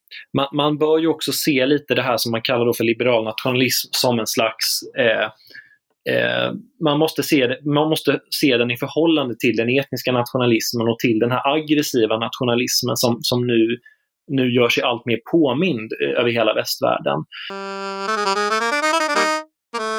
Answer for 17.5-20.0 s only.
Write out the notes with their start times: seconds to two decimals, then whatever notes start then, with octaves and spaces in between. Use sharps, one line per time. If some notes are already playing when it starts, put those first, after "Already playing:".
Already playing: G3
18.07 A3
18.16 G#3
18.25 G3
18.35 G#3
18.50 A3
18.60 A#3
18.71 D4
18.82 D#4
18.93 E4
19.00 D#4
19.08 D4
19.15 G3 A#3 D#4
19.74 A#3
19.78 A3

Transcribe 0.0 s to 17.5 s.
man, man, bör ju också se lite det här som man kallar för liberal nationalism som en slags eh, eh, man, måste se det, man måste se den i förhållande till den etniska nationalismen och till den här aggressiva nationalismen som, som nu, nu gör sig allt mer påmind eh, över hela västvärlden.